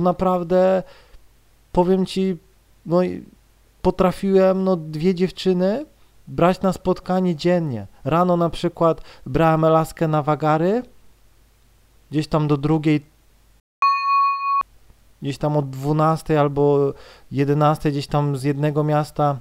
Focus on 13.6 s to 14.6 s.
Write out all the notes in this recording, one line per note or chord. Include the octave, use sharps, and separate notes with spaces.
C#6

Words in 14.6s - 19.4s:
gdzieś tam od 12 albo 11 gdzieś tam z jednego miasta